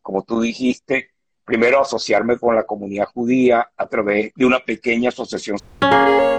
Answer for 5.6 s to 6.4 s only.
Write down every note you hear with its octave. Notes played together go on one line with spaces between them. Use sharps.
C#4
A#3 G#4
G#4
C#5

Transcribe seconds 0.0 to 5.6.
como tú dijiste, primero asociarme con la comunidad judía a través de una pequeña asociación